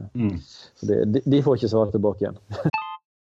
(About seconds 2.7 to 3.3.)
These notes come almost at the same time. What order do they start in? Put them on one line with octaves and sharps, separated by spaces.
A5 D#6 C6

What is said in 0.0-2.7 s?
Mm. så det, de, de får ikke svare tilbake igjen.